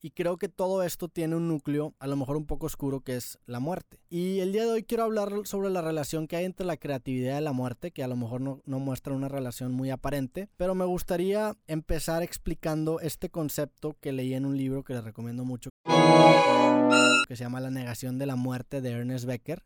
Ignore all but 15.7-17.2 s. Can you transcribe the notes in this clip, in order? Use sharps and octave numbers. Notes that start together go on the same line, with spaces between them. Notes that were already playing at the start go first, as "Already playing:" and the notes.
B2 D#3 E3 G#4 B4 C#5 G#5
B2 D4
E6 F6